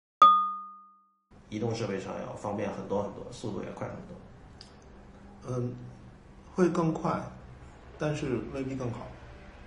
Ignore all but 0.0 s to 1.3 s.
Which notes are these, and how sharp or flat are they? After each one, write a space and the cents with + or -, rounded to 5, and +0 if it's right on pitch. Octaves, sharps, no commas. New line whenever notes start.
D#6 -20